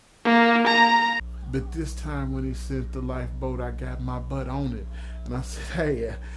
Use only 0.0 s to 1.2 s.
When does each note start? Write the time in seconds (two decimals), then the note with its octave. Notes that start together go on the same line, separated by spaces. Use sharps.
0.25 A#3
0.67 A#5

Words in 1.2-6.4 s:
But this time when he sent the lifeboat, I got my butt on it. And I said, hey,